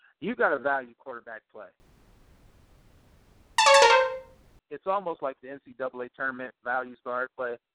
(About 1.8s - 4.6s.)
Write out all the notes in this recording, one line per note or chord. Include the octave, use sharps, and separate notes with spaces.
A5
C#5
A5
A#4
C5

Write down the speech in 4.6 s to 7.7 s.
It's almost like the NCAA tournament values guard play.